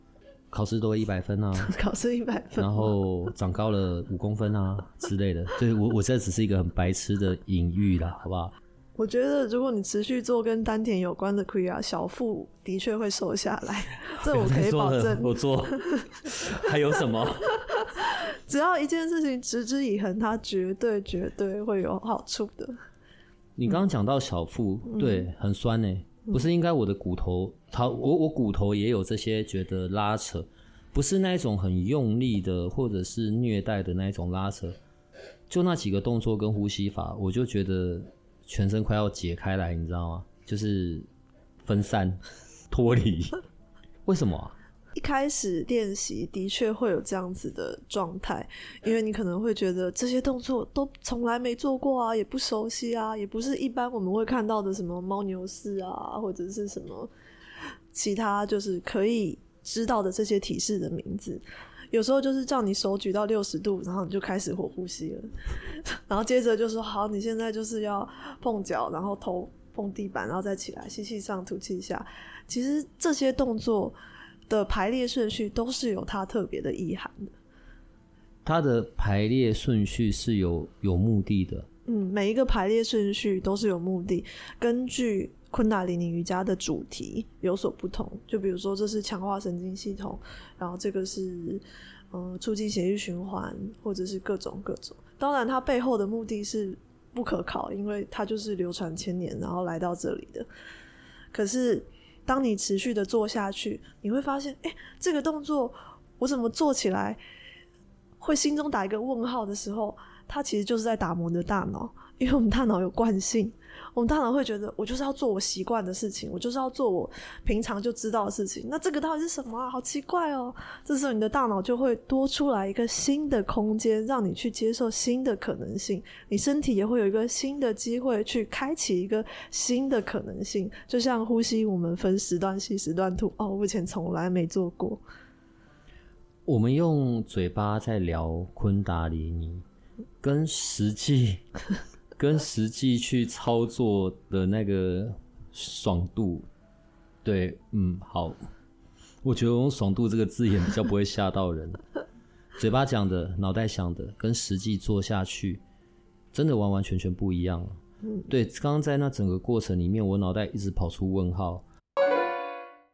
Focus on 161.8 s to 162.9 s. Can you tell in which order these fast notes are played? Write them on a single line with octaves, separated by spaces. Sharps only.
C#5 F#5 D4 B4 F4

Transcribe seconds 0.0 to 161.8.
考试都会一百分啊！考试一百分，然后长高了五公分啊之类的。对，我我这只是一个很白痴的隐喻啦，好不好？我觉得如果你持续做跟丹田有关的 Kriya，小腹的确会瘦下来，这我可以保证。我做，还有什么？只要一件事情持之以恒，它绝对绝对会有好处的。你刚刚讲到小腹，嗯、对，很酸呢。不是应该我的骨头，他我我骨头也有这些觉得拉扯，不是那一种很用力的，或者是虐待的那一种拉扯，就那几个动作跟呼吸法，我就觉得全身快要解开来，你知道吗？就是分散脱离，为什么啊？一开始练习的确会有这样子的状态，因为你可能会觉得这些动作都从来没做过啊，也不熟悉啊，也不是一般我们会看到的什么猫牛式啊，或者是什么其他就是可以知道的这些体式的名字。有时候就是叫你手举到六十度，然后你就开始火呼吸了，然后接着就说好，你现在就是要碰脚，然后头碰地板，然后再起来，吸气上，吐气下。其实这些动作。的排列顺序都是有它特别的意涵的。它的排列顺序是有有目的的。嗯，每一个排列顺序都是有目的，根据昆达里尼瑜伽的主题有所不同。就比如说，这是强化神经系统，然后这个是呃促进血液循环，或者是各种各种。当然，它背后的目的是不可考，因为它就是流传千年，然后来到这里的。可是。当你持续的做下去，你会发现，哎，这个动作我怎么做起来会心中打一个问号的时候，它其实就是在打磨你的大脑，因为我们大脑有惯性。我们大脑会觉得，我就是要做我习惯的事情，我就是要做我平常就知道的事情。那这个到底是什么啊？好奇怪哦！这时候你的大脑就会多出来一个新的空间，让你去接受新的可能性。你身体也会有一个新的机会去开启一个新的可能性。就像呼吸，我们分时段吸、时段吐。哦，我以前从来没做过。我们用嘴巴在聊昆达里尼，跟实际。跟实际去操作的那个爽度，对，嗯，好，我觉得用“爽度”这个字眼比较不会吓到人。嘴巴讲的，脑袋想的，跟实际做下去，真的完完全全不一样。嗯，对，刚刚在那整个过程里面，我脑袋一直跑出问号，